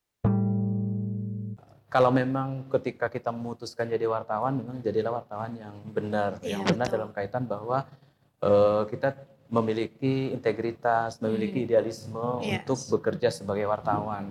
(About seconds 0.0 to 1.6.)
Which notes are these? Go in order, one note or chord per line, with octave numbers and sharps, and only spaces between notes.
A2 G3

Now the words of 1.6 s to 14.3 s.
kalau memang ketika kita memutuskan jadi wartawan memang jadilah wartawan yang benar yeah, yang benar betul. dalam kaitan bahwa uh, kita memiliki integritas, memiliki hmm. idealisme yes. untuk bekerja sebagai wartawan.